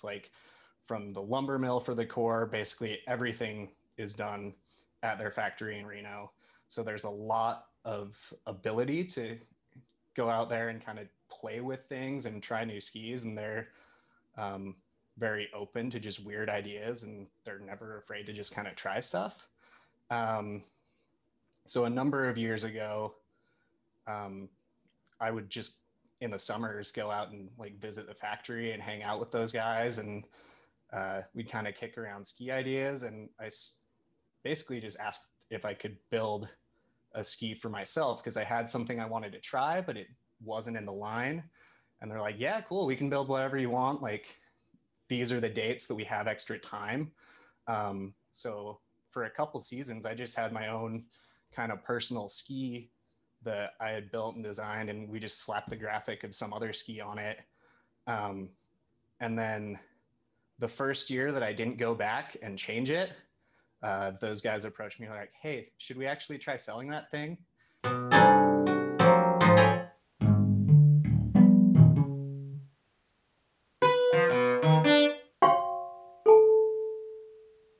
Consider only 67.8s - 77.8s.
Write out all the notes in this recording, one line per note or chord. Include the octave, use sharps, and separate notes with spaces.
B2
G2 C3 D4 D#4 G#4 A4
F#4
F3 F#3 A#3 C4
G#2 F3 D#4
A4 C#5 G5 G#5 A#5 B5
G1 G#2
D3
D1
F3 G3 B3
F2 A#2 D#3
C#3
B4
F3
B2
D#3
D4
F#4 C#5 F5 G5 C6 C#6
A4 A5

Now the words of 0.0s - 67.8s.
like from the lumber mill for the core, basically everything is done at their factory in Reno. So there's a lot of ability to go out there and kind of play with things and try new skis and they're um, very open to just weird ideas and they're never afraid to just kind of try stuff. Um, so a number of years ago um, i would just in the summers go out and like visit the factory and hang out with those guys and uh, we'd kind of kick around ski ideas and i basically just asked if i could build a ski for myself because i had something i wanted to try but it wasn't in the line and they're like yeah cool we can build whatever you want like these are the dates that we have extra time um, so for a couple seasons i just had my own kind of personal ski that I had built and designed, and we just slapped the graphic of some other ski on it. Um, and then the first year that I didn't go back and change it, uh, those guys approached me like, "Hey, should we actually try selling that thing?"